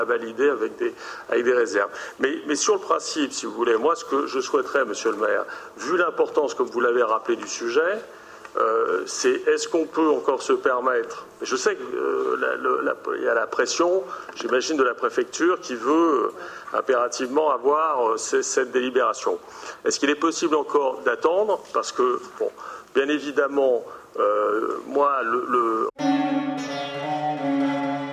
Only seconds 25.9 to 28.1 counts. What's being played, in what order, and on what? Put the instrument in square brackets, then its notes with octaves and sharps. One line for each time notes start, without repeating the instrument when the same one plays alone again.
[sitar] D3 D4 [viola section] C#4
[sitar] B3
C#3 C#4
C#3
D3
[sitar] C#3 [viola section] C#4
[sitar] C#3
C#3